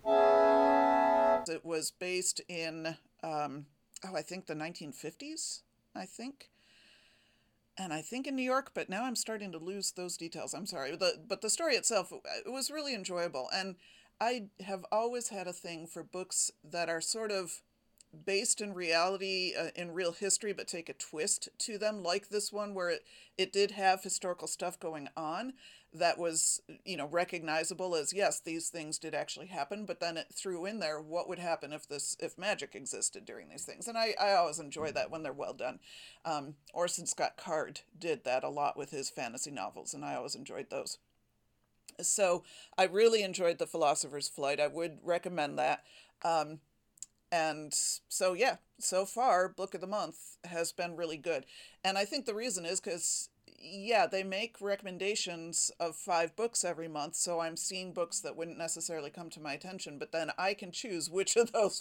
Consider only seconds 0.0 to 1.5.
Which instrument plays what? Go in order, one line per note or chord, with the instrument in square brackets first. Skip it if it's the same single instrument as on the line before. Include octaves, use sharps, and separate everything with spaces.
[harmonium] B3 C#4 G#4 E5 A5